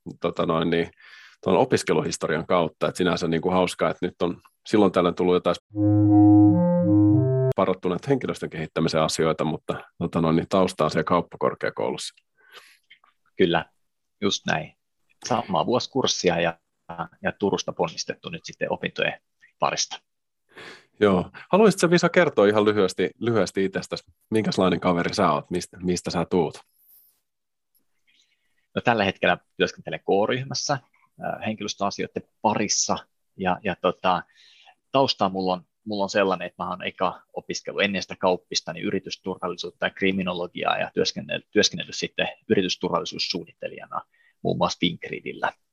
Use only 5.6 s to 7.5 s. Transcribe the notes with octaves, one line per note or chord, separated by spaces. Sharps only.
G#2
G#2
F3
G#2
C3